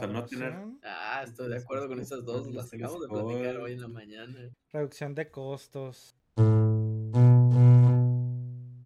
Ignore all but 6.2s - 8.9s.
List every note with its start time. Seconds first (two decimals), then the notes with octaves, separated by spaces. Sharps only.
6.38 A2
7.14 B2
7.53 B2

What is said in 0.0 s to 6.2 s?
Al no tener... Ah, estoy de acuerdo con esas dos. Las acabamos de platicar hoy en la mañana. Reducción de costos.